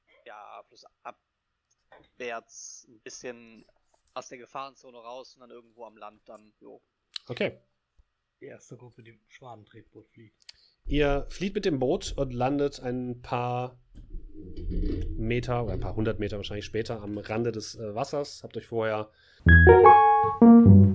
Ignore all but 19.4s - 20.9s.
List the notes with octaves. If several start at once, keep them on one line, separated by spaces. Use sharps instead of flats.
E2 G#6
F#4 A#4
A4 G#5 C#6
A#3
G2 F#3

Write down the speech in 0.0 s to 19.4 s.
ja, flussabwärts ein bisschen aus der Gefahrenzone raus und dann irgendwo am Land dann, jo. Okay. Die erste Gruppe, die im Schwadentretboot fliegt. Ihr flieht mit dem Boot und landet ein paar Meter oder ein paar hundert Meter wahrscheinlich später am Rande des äh, Wassers. Habt euch vorher